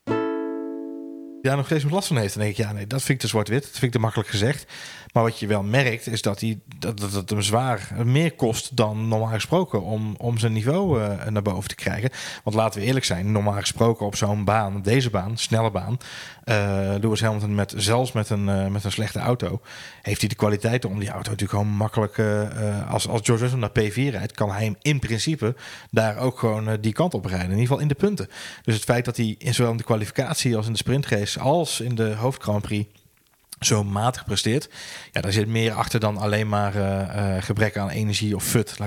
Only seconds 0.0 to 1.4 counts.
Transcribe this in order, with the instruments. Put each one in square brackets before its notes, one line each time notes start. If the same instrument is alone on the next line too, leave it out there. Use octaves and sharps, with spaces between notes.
[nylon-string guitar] C#4 E4 A4